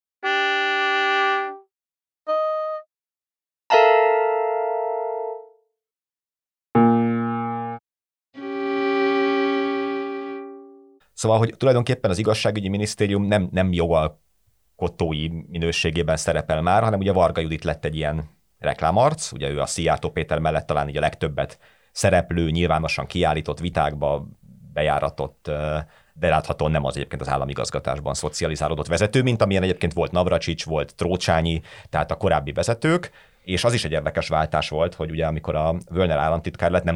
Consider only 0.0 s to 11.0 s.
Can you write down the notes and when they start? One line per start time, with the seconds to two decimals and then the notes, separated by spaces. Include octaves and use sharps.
0.25 D4 G4
2.28 D#5
3.70 A4 A#4 E5 F5 A5 A#5
6.75 A#2
8.39 C#4 G4